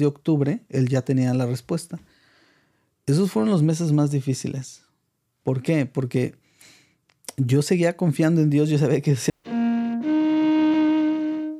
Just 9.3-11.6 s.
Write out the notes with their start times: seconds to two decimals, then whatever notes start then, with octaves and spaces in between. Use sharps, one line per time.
9.46 A#3
10.04 D#4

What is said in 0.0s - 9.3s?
de octubre él ya tenía la respuesta. Esos fueron los meses más difíciles. ¿Por qué? Porque yo seguía confiando en Dios, yo sabía que se